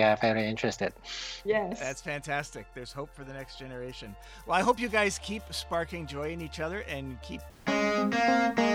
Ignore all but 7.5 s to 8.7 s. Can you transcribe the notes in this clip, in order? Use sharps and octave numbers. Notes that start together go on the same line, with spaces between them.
G#3 C#4
C4
A#3
C4
G#3 A#3